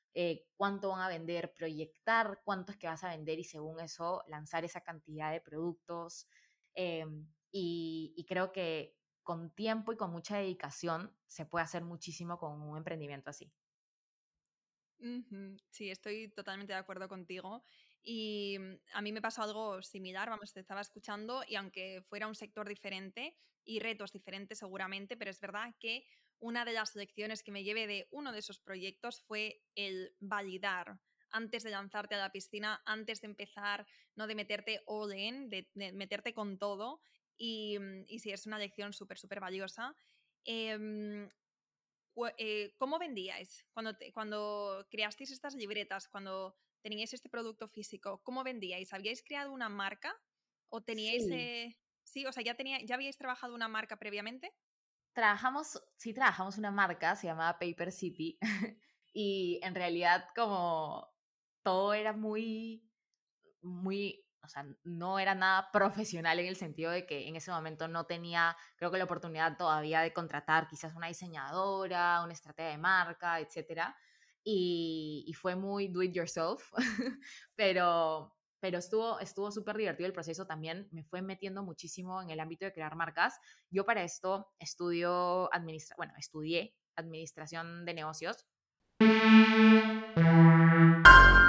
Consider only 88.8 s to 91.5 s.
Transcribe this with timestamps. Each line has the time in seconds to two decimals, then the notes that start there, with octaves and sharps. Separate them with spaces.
89.01 A3
90.16 E3
91.05 F#1 C6 F6 G6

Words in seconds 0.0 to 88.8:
eh, cuánto van a vender, proyectar cuánto es que vas a vender y según eso lanzar esa cantidad de productos. Em, y, creo que con tiempo y con mucha dedicación se puede hacer muchísimo con un emprendimiento así. Sí, estoy totalmente de acuerdo contigo. Y mm, a mí me pasó algo similar, vamos, te estaba escuchando y aunque fuera un sector diferente y retos diferentes seguramente, pero es verdad que una de las lecciones que me llevé de uno de esos proyectos fue el validar antes de lanzarte a la piscina, antes de empezar, no de meterte all in, de, meterte con todo. Y, mm, y, sí, es una lección súper, súper valiosa. Em, eh, ¿Cómo vendíais cuando, cuando creasteis estas libretas, cuando teníais este producto físico? ¿Cómo vendíais? ¿Habíais creado una marca? ¿O teníais... Sí, eh, sí o sea, ¿ya, tenía, ¿ya habíais trabajado una marca previamente? Trabajamos, sí trabajamos una marca, se llamaba Paper City, y en realidad como todo era muy, muy o sea, no era nada profesional en el sentido de que en ese momento no tenía, creo que la oportunidad todavía de contratar quizás una diseñadora, una estrategia de marca, etc. Y, y fue muy do it yourself, pero, pero estuvo estuvo súper divertido el proceso también, me fue metiendo muchísimo en el ámbito de crear marcas. Yo para esto estudio administra bueno, estudié administración de negocios